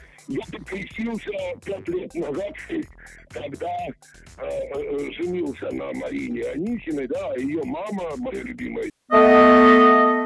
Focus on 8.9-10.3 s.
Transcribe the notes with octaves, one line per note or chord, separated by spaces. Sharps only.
A3 B3 D#5